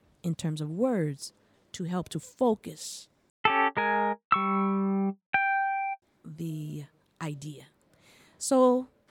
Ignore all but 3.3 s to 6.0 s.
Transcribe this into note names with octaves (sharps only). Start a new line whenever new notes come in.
C#4 G4 A4
G#3 A#4 G#5
G3 C#6 E6
G5